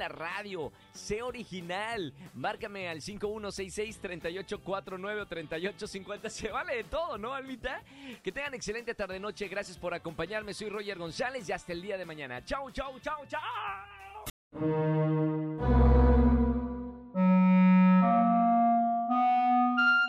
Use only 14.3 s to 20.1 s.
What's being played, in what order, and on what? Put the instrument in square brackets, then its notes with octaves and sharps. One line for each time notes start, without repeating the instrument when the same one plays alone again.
[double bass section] D#3
C2 A#3 B3
[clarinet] F#3
A#3
B3
F6